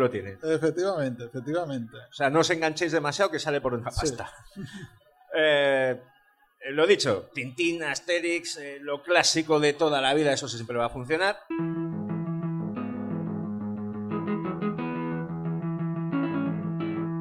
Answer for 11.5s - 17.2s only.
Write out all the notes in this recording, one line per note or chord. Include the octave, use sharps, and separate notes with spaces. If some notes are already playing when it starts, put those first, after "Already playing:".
Already playing: E4
E3
E3
G#2
E3
E3
E3
G#2
G#2 B3
G#2
E3
G#2
G#2
G#2
G#2
G#2
E3 G#3
E3 G#3
E2 F#3
E2 G#3
E3 B3
E3
E2
E2
E3
E3
E3
E3
E3 C#4
E4
G#2 C#4
E3
E3
G#2 E4
E3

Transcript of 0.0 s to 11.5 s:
lo tiene. Efectivamente, efectivamente. O sea, no os enganchéis demasiado que sale por una pasta. Eh, eh, lo dicho, Tintín, Asterix, eh, lo clásico de toda la vida, eso siempre va a funcionar.